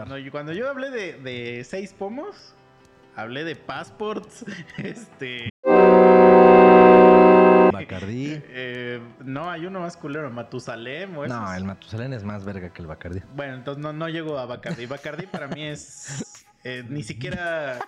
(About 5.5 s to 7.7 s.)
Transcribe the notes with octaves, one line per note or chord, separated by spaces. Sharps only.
F#3 B3 D#4 G4 C5